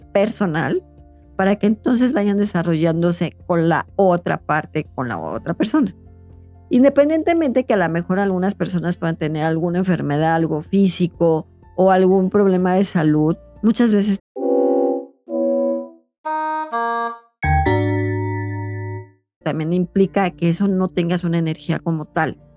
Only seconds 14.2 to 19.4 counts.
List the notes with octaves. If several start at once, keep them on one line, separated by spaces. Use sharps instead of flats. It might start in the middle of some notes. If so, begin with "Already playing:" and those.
C4 C#4 F4 G4 B4
B3 E4 C#5
D#4
A#3
D#2 D3 G5 G#6 C#7
G#2 D4 F#4 A#5 A6 B6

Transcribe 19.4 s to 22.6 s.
también implica que eso no tengas una energía como tal.